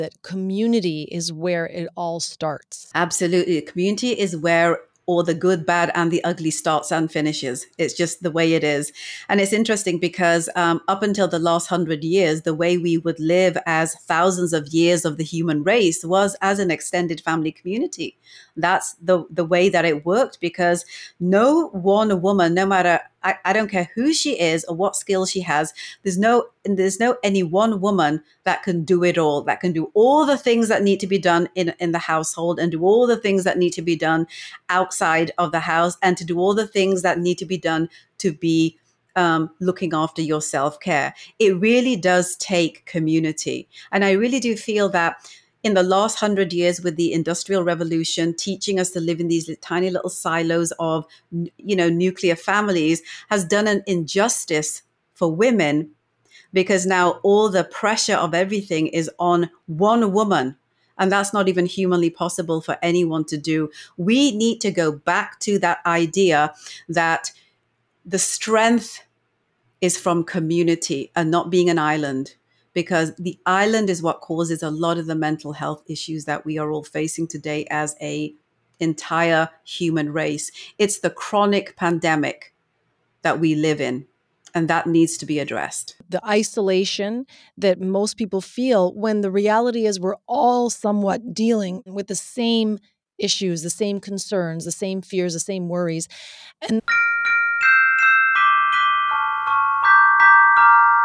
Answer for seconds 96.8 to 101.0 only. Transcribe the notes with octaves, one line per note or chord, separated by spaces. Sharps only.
F6 A#6 D7
F6 A#6 D7
E6 G6 C7 E7
E6 G6 C7 E7
D6 F#6 B6 D#7 G7
D6 F#6 B6 D#7 G7
A5 C#6 F6
A5 C#6 F6
A#5 D6 G6 B6
A#5 D6 G6 B6
A#5 D6 F6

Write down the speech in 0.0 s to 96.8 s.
that community is where it all starts? Absolutely. Community is where or the good, bad, and the ugly starts and finishes. It's just the way it is. And it's interesting because um, up until the last hundred years, the way we would live as thousands of years of the human race was as an extended family community. That's the, the way that it worked because no one woman, no matter I, I don't care who she is or what skills she has. There's no there's no any one woman that can do it all, that can do all the things that need to be done in, in the household and do all the things that need to be done outside of the house and to do all the things that need to be done to be um, looking after your self care. It really does take community. And I really do feel that in the last hundred years with the industrial revolution teaching us to live in these tiny little silos of you know nuclear families has done an injustice for women because now all the pressure of everything is on one woman. And that's not even humanly possible for anyone to do. We need to go back to that idea that the strength is from community and not being an island because the island is what causes a lot of the mental health issues that we are all facing today as a entire human race. It's the chronic pandemic that we live in and that needs to be addressed. The isolation that most people feel when the reality is we're all somewhat dealing with the same issues, the same concerns, the same fears, the same worries. And